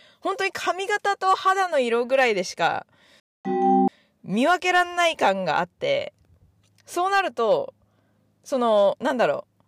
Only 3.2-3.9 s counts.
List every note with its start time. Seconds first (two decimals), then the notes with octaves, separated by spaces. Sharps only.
3.45 G3 C4 F#4 G5
3.62 G5